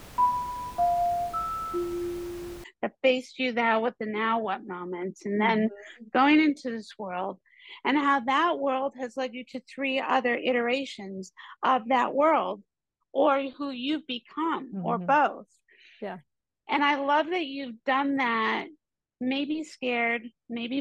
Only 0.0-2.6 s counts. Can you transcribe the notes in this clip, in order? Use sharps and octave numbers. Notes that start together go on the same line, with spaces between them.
B5
F5
E6
F4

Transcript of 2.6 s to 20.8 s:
that faced you that with the now what moments and then mm-hmm. going into this world and how that world has led you to three other iterations of that world or who you've become mm-hmm. or both yeah and i love that you've done that maybe scared maybe